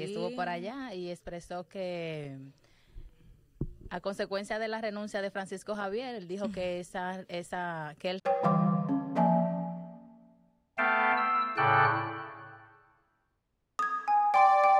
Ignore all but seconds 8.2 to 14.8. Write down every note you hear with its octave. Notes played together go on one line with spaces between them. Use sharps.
B4 C#5 G5
D3 E3 G3 F5 C6 D6
C#4
F3 A#3 D5 E5 G#5 A5
A3 B3 F5 G5 A5
E6
A2 C#3 A4 D5 G5 F#6
D#6 G#6
G#5
D5 G5 C6 D7
G5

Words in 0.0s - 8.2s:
estuvo por allá y expresó que a consecuencia de la renuncia de Francisco Javier, él dijo que esa, esa, que él